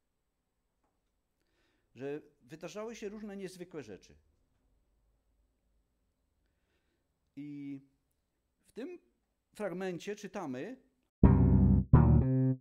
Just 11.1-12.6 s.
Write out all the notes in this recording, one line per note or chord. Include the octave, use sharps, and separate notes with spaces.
C2 F#2 B2 G3
D2 A#2 D#3 F#3
C3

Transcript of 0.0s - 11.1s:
Że wydarzały się różne niezwykłe rzeczy. I w tym fragmencie czytamy,